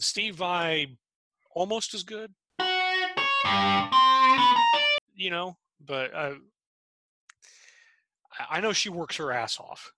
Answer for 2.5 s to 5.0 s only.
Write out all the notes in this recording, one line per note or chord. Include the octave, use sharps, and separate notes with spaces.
F#4
C#5
G2
C4
B3
A#5
D5